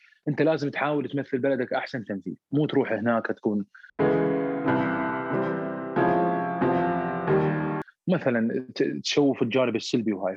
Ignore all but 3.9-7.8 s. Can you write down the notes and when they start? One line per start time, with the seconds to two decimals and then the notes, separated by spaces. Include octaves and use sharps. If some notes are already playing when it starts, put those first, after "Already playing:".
3.99 D2 C#3 E3 G#3 B3
4.64 C2 C3 E3
5.30 C3 E3 G3 C4
5.96 C3 F3 G#3 C#4 E4
6.61 E2 C3 F3
7.27 D#2 D#3 G3